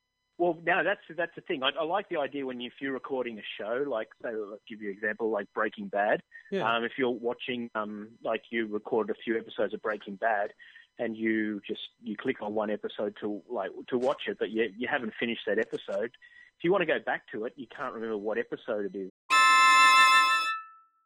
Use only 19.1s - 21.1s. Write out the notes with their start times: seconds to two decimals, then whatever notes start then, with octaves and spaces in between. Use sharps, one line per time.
19.30 C6 E6 A6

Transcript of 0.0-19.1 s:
well, no, that's that's the thing. I, I like the idea when you, if you're recording a show, like say, I'll give you an example, like Breaking Bad. Yeah. Um, if you're watching, um, like you recorded a few episodes of Breaking Bad, and you just you click on one episode to like to watch it, but you you haven't finished that episode. If you want to go back to it, you can't remember what episode it is.